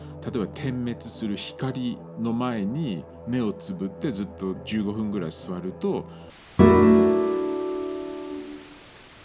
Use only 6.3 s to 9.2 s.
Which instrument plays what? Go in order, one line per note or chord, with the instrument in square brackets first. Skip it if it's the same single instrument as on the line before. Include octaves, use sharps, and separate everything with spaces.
[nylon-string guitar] A3 D4 E4 F#4 A#4